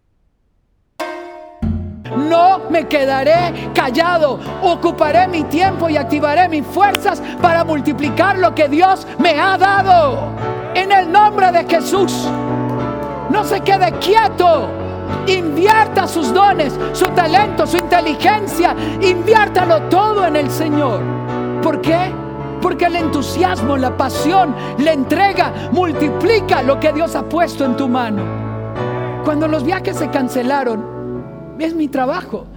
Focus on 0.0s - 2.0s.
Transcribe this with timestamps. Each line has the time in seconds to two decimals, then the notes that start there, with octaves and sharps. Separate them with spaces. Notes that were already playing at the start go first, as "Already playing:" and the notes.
1.00 D#4 F4
1.62 F2 G#3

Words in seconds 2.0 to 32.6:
no me quedaré callado, ocuparé mi tiempo y activaré mis fuerzas para multiplicar lo que Dios me ha dado. En el nombre de Jesús, no se quede quieto Invierta sus dones, su talento, su inteligencia. Inviértalo todo en el Señor. ¿Por qué? Porque el entusiasmo, la pasión, la entrega multiplica lo que Dios ha puesto en tu mano. Cuando los viajes se cancelaron, es mi trabajo.